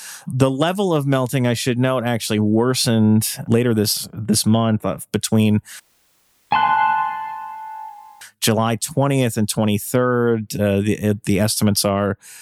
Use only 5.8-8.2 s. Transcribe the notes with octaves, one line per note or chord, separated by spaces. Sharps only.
G#5 A5 C6 F#6